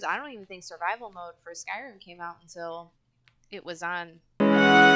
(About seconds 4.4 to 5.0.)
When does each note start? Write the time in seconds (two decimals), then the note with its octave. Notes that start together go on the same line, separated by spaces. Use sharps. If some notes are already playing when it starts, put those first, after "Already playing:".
Already playing: E3 G#3 C#4
4.57 F#5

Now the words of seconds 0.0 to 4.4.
I don't even think survival mode for Skyrim came out until it was on